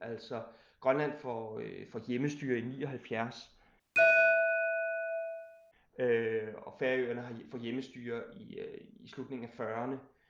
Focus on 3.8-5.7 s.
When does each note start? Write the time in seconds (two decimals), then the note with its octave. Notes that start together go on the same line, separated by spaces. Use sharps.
3.96 E5 F#6 D#7